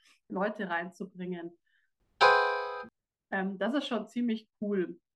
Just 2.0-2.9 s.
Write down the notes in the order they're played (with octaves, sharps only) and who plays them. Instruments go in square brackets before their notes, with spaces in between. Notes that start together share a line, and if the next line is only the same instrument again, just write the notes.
[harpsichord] G#4 B4 C5 E5 F#5 G5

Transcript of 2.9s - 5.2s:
Ähm, das ist schon ziemlich cool.